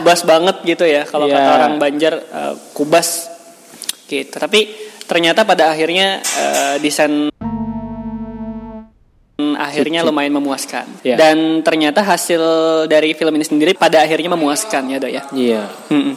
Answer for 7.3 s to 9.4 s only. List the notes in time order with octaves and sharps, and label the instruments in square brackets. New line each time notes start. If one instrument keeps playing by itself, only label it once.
[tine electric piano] G1 A#3 A#5 [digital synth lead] A3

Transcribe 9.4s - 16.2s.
akhirnya lumayan memuaskan Iya. dan ternyata hasil dari film ini sendiri pada akhirnya memuaskan ya dok ya Iya.